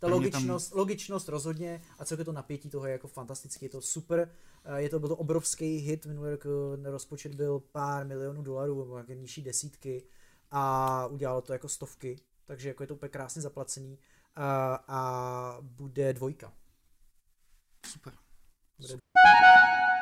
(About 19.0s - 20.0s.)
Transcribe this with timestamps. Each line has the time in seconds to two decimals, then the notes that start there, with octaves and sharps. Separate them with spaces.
19.16 F#5
19.25 G#5
19.33 A#5
19.42 F#5